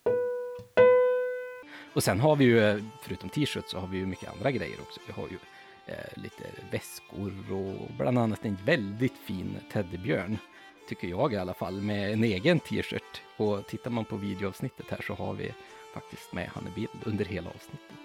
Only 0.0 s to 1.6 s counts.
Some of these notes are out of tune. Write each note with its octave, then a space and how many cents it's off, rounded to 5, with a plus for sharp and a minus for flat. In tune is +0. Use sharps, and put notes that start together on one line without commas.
B4 -10
B4 +20